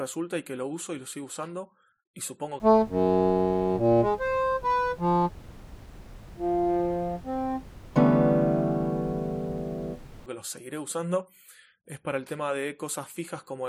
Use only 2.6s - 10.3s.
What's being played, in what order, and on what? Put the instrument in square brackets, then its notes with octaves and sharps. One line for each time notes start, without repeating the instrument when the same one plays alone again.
[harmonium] A3
F#2
A#2
G#3
C5
B4
F3
F3
C4
[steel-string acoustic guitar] D3 E3 G3 A3 B3 C#4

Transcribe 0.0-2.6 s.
resulta y que lo uso y lo sigo usando, y supongo